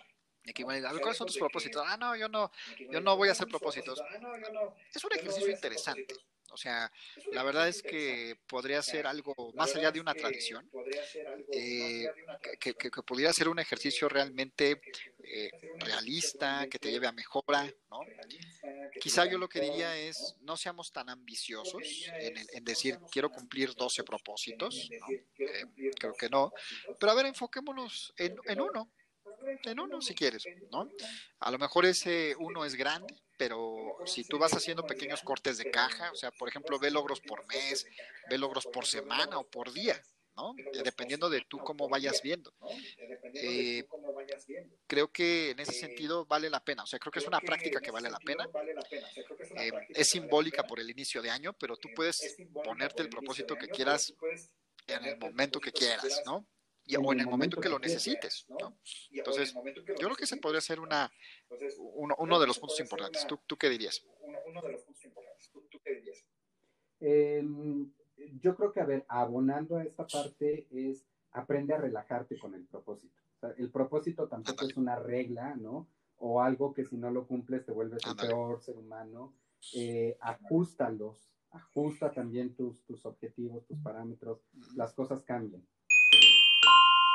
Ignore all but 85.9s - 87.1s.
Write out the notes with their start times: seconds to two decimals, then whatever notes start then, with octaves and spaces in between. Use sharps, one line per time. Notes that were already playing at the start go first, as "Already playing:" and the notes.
Already playing: D#7
86.13 G7
86.22 F7
86.63 C6 F6 F7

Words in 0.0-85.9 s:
de que a ver, ¿cuáles son tus propósitos? Ah, no, yo no, yo no voy a hacer propósitos. Es un ejercicio interesante. O sea, la verdad es que podría ser algo más allá de una tradición, eh, que, que, pudiera ser un ejercicio realmente eh, realista, que te lleve a mejora, ¿no? Quizá yo lo que diría es, no seamos tan ambiciosos en, decir, quiero cumplir 12 propósitos, creo que no, pero a ver, enfoquémonos en, en uno, en uno si quieres, ¿no? A lo mejor ese uno es grande, pero si tú vas haciendo pequeños cortes de caja, o sea, por ejemplo, ve logros por mes, ve logros por semana o por día, ¿no? Dependiendo de tú cómo vayas viendo. Eh, creo que en ese sentido vale la pena, o sea, creo que es una práctica que vale la pena. Eh, es simbólica por el inicio de año, pero tú puedes ponerte el propósito que quieras en el momento que quieras, ¿no? Y, o en el momento que lo necesites. ¿no? Entonces, yo creo que ese podría ser una, uno, uno de los puntos importantes. ¿Tú, ¿Tú, qué dirías? Uno, de los puntos importantes. ¿Tú, qué dirías? Yo creo que, a ver, abonando a esta parte es aprende a relajarte con el propósito. el propósito tampoco es una regla, ¿no? O algo que si no lo cumples te vuelves un peor ser humano. Eh, ajustalos, ajusta también tus, tus objetivos, tus parámetros. Las cosas cambian.